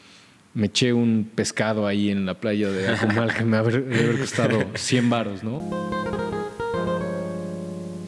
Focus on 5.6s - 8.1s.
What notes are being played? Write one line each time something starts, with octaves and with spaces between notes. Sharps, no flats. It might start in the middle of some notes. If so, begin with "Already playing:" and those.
Already playing: G#2 F3 G#3
C5
C5
A#4
G#4
A#4
G#4
A#4
G2 F3 G#3 C5
C5
C#5